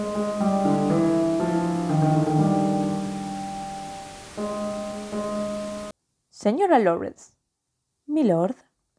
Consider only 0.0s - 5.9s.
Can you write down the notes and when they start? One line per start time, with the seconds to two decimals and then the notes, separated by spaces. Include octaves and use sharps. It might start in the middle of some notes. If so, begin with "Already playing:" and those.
Already playing: G#3
0.15 G#3
0.40 G3
0.65 D3
0.90 E3
1.40 F3
1.89 D#3
2.02 D#3
2.14 D3
2.27 D#3
2.39 G3
4.37 G#3
5.12 G#3